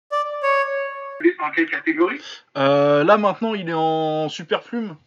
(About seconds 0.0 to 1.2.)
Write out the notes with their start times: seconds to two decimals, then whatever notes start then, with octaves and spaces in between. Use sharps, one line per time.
0.12 D5
0.43 C#5